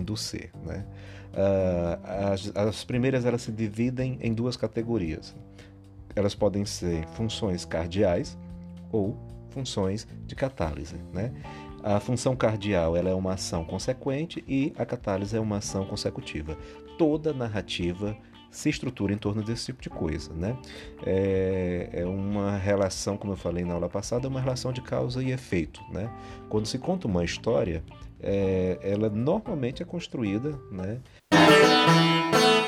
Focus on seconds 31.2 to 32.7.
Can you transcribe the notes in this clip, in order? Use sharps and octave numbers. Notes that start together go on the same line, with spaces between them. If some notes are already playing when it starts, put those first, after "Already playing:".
E2 G2 D#4
G3 A4
B3
E3
A3 B3